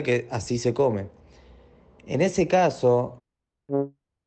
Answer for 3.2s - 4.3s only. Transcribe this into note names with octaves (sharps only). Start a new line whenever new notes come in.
C#3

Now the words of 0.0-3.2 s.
que así se come. En ese caso